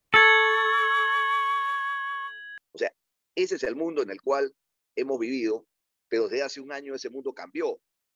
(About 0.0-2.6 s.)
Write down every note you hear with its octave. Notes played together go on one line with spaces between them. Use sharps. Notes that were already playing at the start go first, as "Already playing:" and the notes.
A4 C#6 G#6 F#7